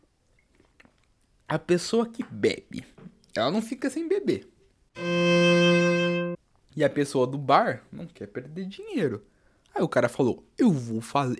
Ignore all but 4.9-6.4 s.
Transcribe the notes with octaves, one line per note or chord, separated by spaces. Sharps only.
F3 C5